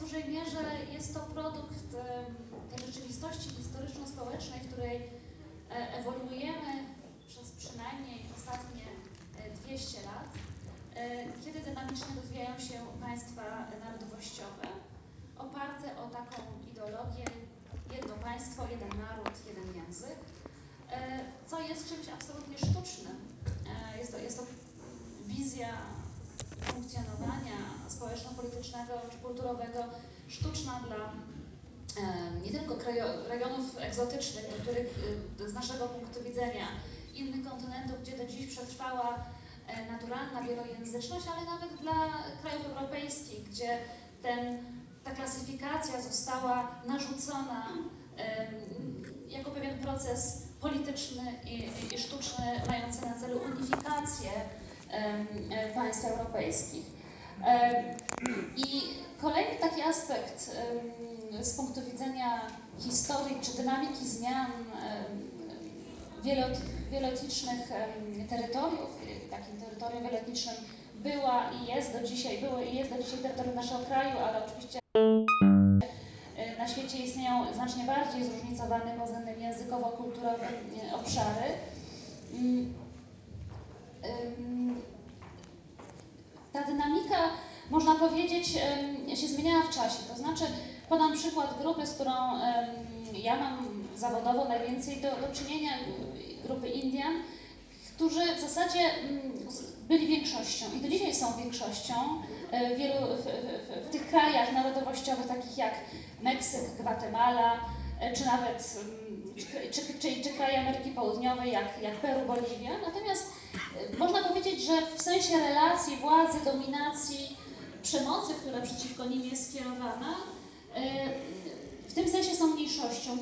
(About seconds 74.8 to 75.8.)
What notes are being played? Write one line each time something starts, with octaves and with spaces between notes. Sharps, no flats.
A3
D#6
G2